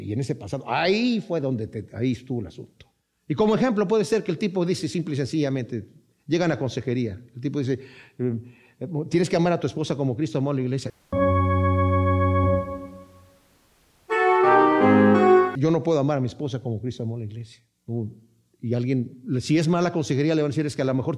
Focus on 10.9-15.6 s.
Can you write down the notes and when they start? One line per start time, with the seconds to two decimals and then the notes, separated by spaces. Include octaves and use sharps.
11.13 F#2 C#4 C#5
14.10 F#4 A4
14.42 B2 D#3 D#4 G4
14.79 G#2 C4 G#4
15.14 F#4